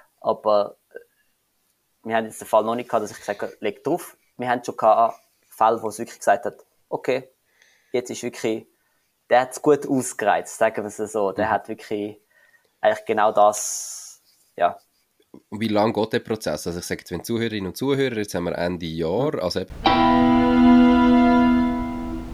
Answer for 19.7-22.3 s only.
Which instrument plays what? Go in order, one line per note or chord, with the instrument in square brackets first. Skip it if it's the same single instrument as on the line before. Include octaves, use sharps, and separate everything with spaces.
[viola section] B3 F5 [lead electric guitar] E4 G5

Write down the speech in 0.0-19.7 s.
Aber äh, wir haben jetzt den Fall noch nicht gehabt, dass ich gesagt habe, leg drauf. Wir haben schon gehabt Fälle, wo es wirklich gesagt hat, okay, jetzt ist wirklich, der hat es gut ausgereizt, sagen wir es so. Der mhm. hat wirklich eigentlich genau das, ja. Wie lange geht der Prozess? Also ich sage jetzt, wenn Zuhörerinnen und Zuhörer, jetzt haben wir Ende Jahr, also eben